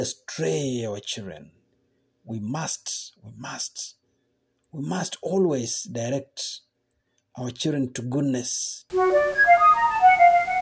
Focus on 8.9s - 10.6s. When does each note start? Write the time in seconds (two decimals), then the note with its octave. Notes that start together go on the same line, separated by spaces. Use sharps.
8.94 F#4
9.12 D5
9.34 G#6
9.46 F5
9.59 D#6
9.75 A#5
9.89 A5
10.01 F#5
10.17 F5
10.31 F5
10.46 F#5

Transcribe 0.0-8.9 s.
astray our children. We must, we must, we must always direct our children to goodness,